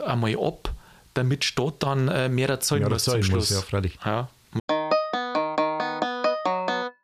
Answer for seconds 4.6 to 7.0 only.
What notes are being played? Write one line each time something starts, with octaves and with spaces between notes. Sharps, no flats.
D#3
D#5
B3
D#3
D#3
B3
B3
D#5
F#3
B3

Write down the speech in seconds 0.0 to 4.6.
einmal ab, damit die Stadt dann äh, mehr zahlen Mehr muss zum zahlen muss, Schluss. ja, freilich. Ja. Und